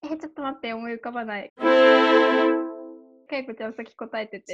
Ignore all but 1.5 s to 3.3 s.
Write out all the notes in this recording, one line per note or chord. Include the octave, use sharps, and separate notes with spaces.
C4 E4 A4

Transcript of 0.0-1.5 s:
え、ちょっと待って、思い浮かばない。